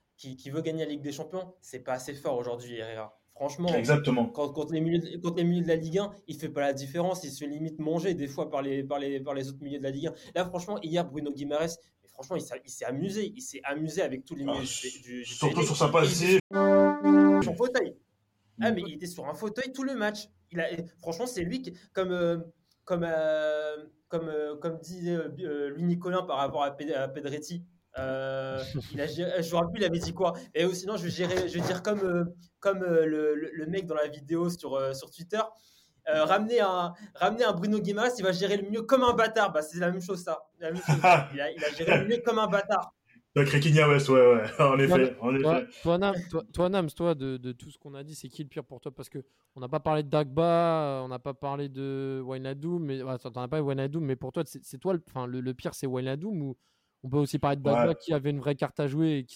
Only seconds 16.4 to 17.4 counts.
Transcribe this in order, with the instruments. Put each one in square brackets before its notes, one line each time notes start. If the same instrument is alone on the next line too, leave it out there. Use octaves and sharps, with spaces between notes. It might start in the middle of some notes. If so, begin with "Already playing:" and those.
[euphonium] G3 [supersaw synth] D4
[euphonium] G3 [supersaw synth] D4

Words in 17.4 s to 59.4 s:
Sur son fauteuil. Ah, mais il était sur un fauteuil tout le match. Il a, franchement, c'est lui qui, comme, euh, comme, euh, comme, euh, comme dit Louis Nicolin par rapport à, Pedretti. Il a, je me rappelle plus, il avait dit quoi. Et sinon, je vais, gérer, je vais dire comme, comme le, le, mec dans la vidéo sur, sur Twitter. ramener, un, ramener un Bruno Guimaraes, il va gérer le mieux comme un bâtard. Bah, c'est la même chose, ça. La même chose. Il, a, il, a, géré le mieux comme un bâtard. Crequinia West, ouais, ouais, en effet. En toi, effet. Toi, Nams, toi, Nams, toi de, de, tout ce qu'on a dit, c'est qui le pire pour toi? Parce qu'on n'a pas parlé de Dagba, on n'a pas parlé de Wijnaldum, mais ouais, t'en as pas Wijnaldum, mais pour toi, c'est toi, le, enfin, le, le pire, c'est Wijnaldum ou on peut aussi parler de Dagba qui avait une vraie carte à jouer et qui